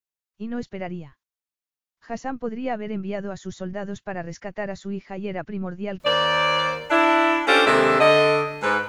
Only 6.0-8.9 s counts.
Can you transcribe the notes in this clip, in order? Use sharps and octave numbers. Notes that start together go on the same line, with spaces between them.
D#2 A#3 C5 D5
D4 E4
C#4 D4 F4 G4 A4 C5
D#2 C3 G#3 D4 A4 E5
D3 D#5
G#2 B4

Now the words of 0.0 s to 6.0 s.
Y no esperaría. Hassan podría haber enviado a sus soldados para rescatar a su hija y era primordial